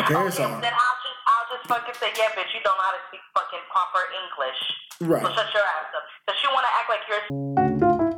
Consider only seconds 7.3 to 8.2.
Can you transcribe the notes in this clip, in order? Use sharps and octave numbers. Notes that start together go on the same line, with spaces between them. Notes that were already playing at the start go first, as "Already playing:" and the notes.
Already playing: C#3
D2 F#4
F4
E4